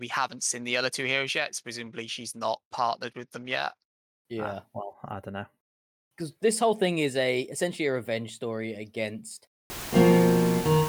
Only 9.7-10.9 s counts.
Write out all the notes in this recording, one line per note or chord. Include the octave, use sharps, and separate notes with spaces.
B2 F3 A#3 C4
D#3